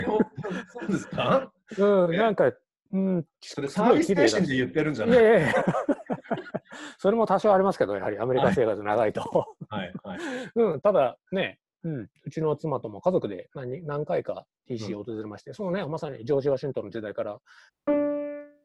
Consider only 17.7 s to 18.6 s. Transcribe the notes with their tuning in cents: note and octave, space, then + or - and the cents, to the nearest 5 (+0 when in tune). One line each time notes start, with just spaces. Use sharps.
D4 -15